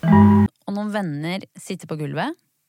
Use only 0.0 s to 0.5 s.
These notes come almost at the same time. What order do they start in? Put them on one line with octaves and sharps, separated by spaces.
E3 G#3 G2